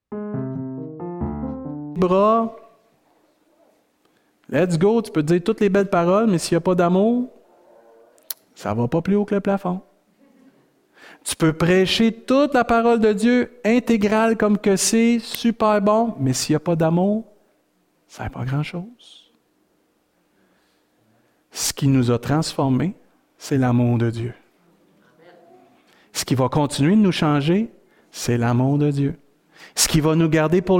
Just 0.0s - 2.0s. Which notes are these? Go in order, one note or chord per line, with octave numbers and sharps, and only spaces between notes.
G#3
C3
C3
D#3
F3
D2
C4
D3